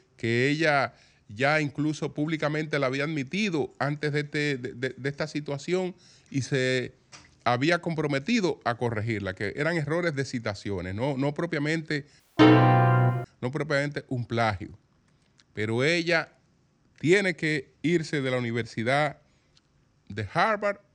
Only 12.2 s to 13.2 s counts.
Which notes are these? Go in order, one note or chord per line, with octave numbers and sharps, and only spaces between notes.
F#2 B2 C4 D#4 F4 G4 A4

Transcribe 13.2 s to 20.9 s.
no propiamente un plagio. Pero ella tiene que irse de la Universidad de Harvard,